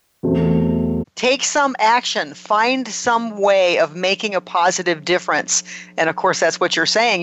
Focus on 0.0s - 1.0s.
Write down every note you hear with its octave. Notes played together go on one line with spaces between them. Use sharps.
E2 B2 F#3 A3 C4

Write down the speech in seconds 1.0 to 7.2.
Take some action. Find some way of making a positive difference. And of course, that's what you're saying.